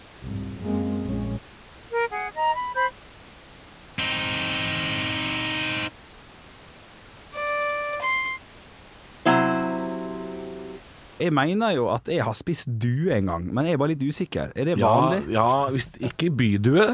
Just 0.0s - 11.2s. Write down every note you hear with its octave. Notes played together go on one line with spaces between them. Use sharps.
C2 F2 G#2
F#2 G#3 A#3 C4
A#1 A#2 G#3 C#4
A#4
G#4 F#5
D#5 A#5
B5
C5 B5 G6
C4 D#4
D5
C6
C3 F#3 E4 C5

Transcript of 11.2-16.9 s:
Jeg mener jo at jeg har spist due en gang, men jeg er bare litt usikker. Er det vanlig? ja hvis ikke bydue.